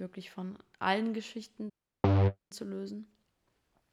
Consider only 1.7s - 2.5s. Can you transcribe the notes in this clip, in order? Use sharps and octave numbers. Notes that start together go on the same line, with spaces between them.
G2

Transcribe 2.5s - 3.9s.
zu lösen.